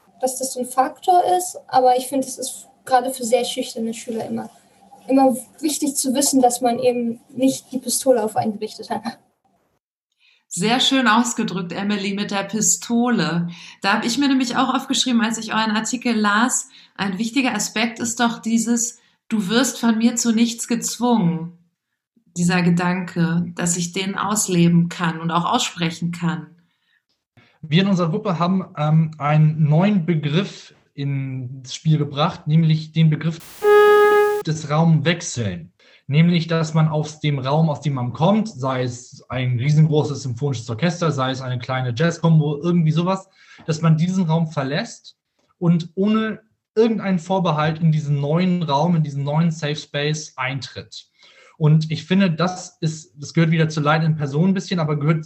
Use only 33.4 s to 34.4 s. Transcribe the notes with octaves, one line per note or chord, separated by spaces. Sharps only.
G#4